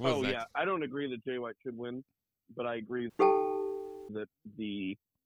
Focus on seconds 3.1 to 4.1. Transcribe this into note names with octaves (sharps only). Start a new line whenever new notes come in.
D#4 G4 A4 G5 A5